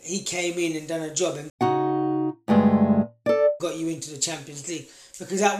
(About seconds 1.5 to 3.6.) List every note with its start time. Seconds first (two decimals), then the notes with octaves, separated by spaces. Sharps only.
1.61 C#3 D#4 F#4 F#5
2.48 D2 G2 G#3 A3
3.26 A4 D5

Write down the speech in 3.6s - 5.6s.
got you into the Champions League. Because at